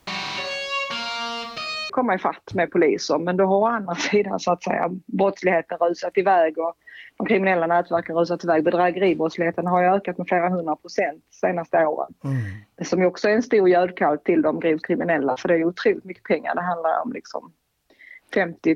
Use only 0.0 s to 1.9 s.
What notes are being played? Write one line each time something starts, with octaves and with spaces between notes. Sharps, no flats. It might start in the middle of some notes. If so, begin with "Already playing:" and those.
G3 F#4
C#5
A#3
D#5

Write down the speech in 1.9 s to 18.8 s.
komma ifatt med poliser men då har å andra sidan så att säga brottsligheten rusat iväg och de kriminella nätverken rusat iväg. Bedrägeribrottsligheten har ju ökat med flera hundra procent de senaste åren. Mm. Som ju också är en stor gödkalv till de grovt kriminella för det är otroligt mycket pengar. Det handlar om liksom 50